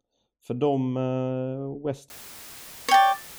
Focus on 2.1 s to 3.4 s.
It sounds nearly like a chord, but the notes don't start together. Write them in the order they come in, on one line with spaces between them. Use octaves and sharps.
C#5 G5 D5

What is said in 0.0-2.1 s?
För de, eh, West